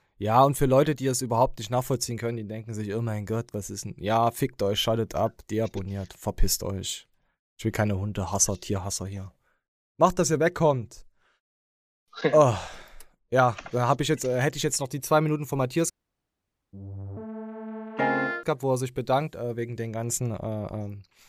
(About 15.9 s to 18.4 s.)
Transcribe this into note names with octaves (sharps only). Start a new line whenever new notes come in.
G2
A3
C#3 C4 F4 A#4 D#5 G#5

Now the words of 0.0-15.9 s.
Ja, und für Leute, die es überhaupt nicht nachvollziehen können, die denken sich, oh mein Gott, was ist denn? Ja, fickt euch, schaltet ab, deabonniert, verpisst euch. Ich will keine Hundehasser, Tierhasser hier. Macht, dass ihr wegkommt. oh. Ja, da habe ich jetzt, äh, hätte ich jetzt noch die zwei Minuten von Matthias